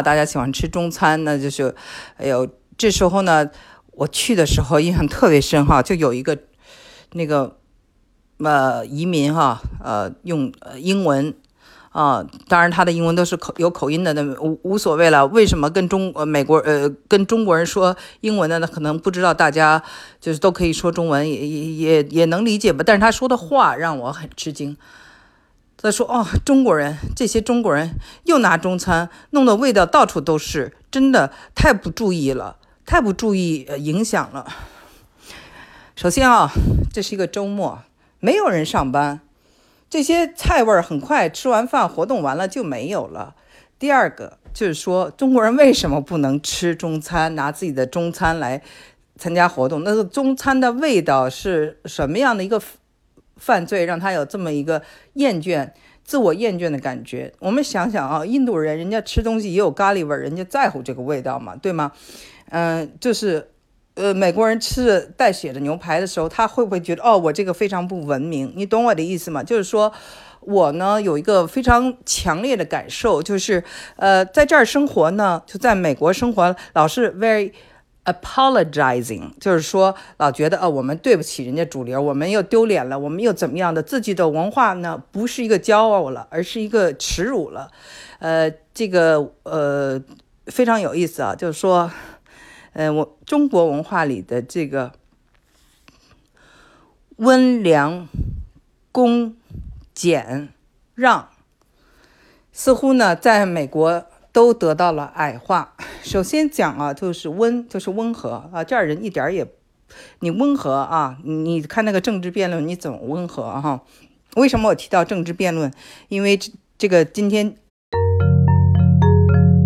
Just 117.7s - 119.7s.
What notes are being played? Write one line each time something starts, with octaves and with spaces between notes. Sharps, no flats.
F#2 A#4
C#3 F3
F#2
C#3 F3
F#2 G#4
C#3
F3